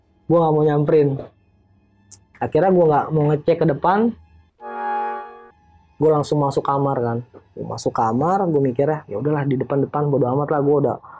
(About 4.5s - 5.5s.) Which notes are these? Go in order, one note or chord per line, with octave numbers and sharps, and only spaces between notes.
A#3 F#4 G#4 A#4 D5 G#5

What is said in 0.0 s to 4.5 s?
gue nggak mau nyamperin. Akhirnya gue nggak mau ngecek ke depan